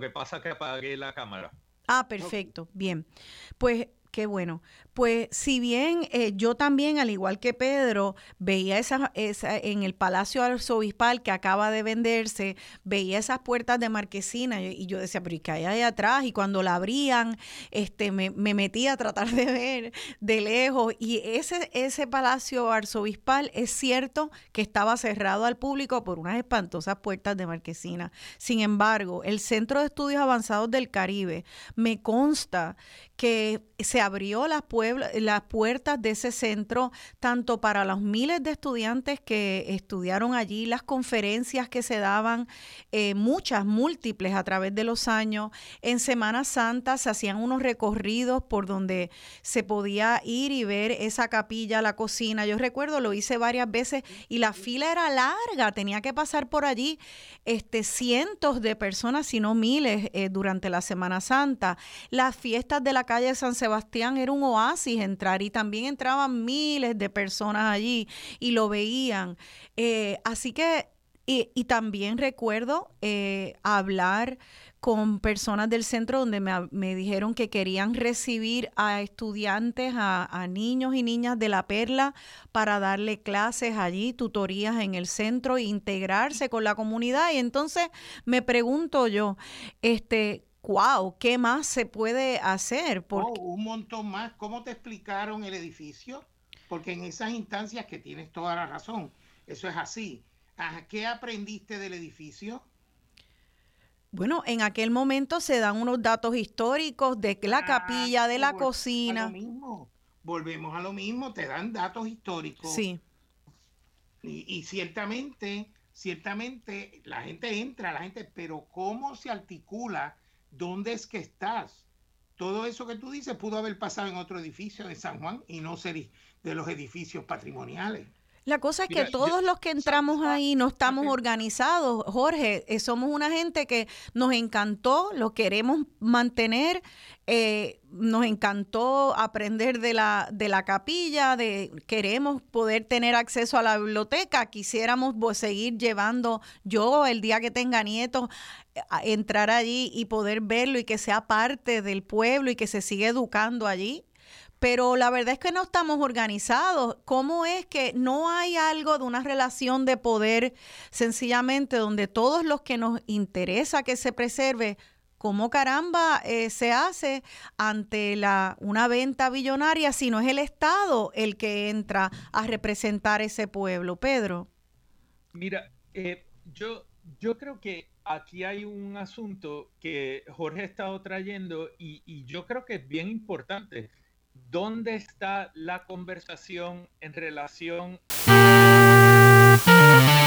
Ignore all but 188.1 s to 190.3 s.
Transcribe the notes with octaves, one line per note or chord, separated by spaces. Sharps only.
A#2 G4
F3 A#4
D3
C3
D3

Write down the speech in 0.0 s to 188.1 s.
que pasa es que apagué la cámara. Ah, perfecto, bien. Pues Qué bueno. Pues si bien eh, yo también, al igual que Pedro, veía esa, en el Palacio Arzobispal que acaba de venderse, veía esas puertas de marquesina y yo decía, pero ¿y qué hay ahí atrás? Y cuando la abrían, este, me, me metí a tratar de ver de lejos. Y ese, ese Palacio Arzobispal es cierto que estaba cerrado al público por unas espantosas puertas de marquesina. Sin embargo, el Centro de Estudios Avanzados del Caribe me consta que se abrió las, las puertas de ese centro tanto para los miles de estudiantes que estudiaron allí, las conferencias que se daban, eh, muchas, múltiples a través de los años. En Semana Santa se hacían unos recorridos por donde se podía ir y ver esa capilla, la cocina. Yo recuerdo, lo hice varias veces y la fila era larga, tenía que pasar por allí este, cientos de personas, si no miles, eh, durante la Semana Santa. Las fiestas de la calle San Sebastián era un oasis entrar y también entraban miles de personas allí y lo veían. Eh, así que y, también recuerdo eh, hablar con personas del centro donde me, dijeron que querían recibir a estudiantes, a, niños y niñas de la Perla para darle clases allí, tutorías en el centro e integrarse con la comunidad. Y entonces me pregunto yo, este, wow, ¿qué más se puede hacer? Oh, un montón más. ¿Cómo te explicaron el edificio? Porque en esas instancias que tienes toda la razón, eso es así ¿Qué aprendiste del edificio? Bueno, en aquel momento se dan unos datos históricos de la capilla, de la cocina. lo mismo. Volvemos a lo mismo, te dan datos históricos. Sí. Y, ciertamente, ciertamente la gente entra, la gente, pero ¿cómo se articula? ¿Dónde es que estás? Todo eso que tú dices pudo haber pasado en otro edificio de San Juan y no ser de los edificios patrimoniales. La cosa es que todos los que entramos ahí no estamos organizados, Jorge. Eh, somos una gente que nos encantó, lo queremos mantener, eh, nos encantó aprender de la, de la capilla, de queremos poder tener acceso a la biblioteca, quisiéramos seguir llevando yo el día que tenga nietos, eh, entrar allí y poder verlo y que sea parte del pueblo y que se siga educando allí pero la verdad es que no estamos organizados. ¿Cómo es que no hay algo de una relación de poder sencillamente donde todos los que nos interesa que se preserve, cómo caramba eh, se hace ante la una venta billonaria si no es el Estado el que entra a representar ese pueblo, Pedro? Mira, eh, yo, yo creo que aquí hay un asunto que Jorge ha estado trayendo y, y yo creo que es bien importante ¿dónde está la conversación en relación